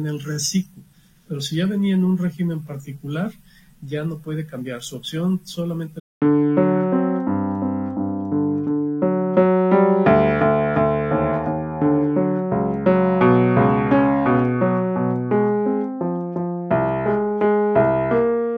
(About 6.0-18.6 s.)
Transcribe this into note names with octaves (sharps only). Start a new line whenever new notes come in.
D3
F#3
C4
G2
C4
G2
D3
D3
F#3
F#3
G3
D2
D2
D2
D#2
D#2
D3
F#3
C#2
F#3
B2
C#2
C#4
B2
F#3
B2
G#3
C4
F3
F3
C2
G#3
G#3
C2
A#3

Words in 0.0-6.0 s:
en el reciclo, pero si ya venía en un régimen particular, ya no puede cambiar. Su opción solamente